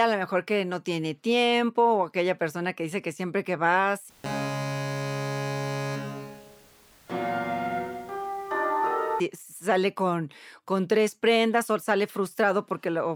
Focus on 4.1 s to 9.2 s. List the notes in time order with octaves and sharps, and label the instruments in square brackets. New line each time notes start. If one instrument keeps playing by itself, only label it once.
[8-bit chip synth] C#3 G#3
[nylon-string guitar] E2 B3 F#4 [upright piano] A#2 F#3 [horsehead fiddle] F5
[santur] G4
D4 D#4 F4 G4
F#4 A4 A#4 D#5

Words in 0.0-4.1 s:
a lo mejor que no tiene tiempo o aquella persona que dice que siempre que va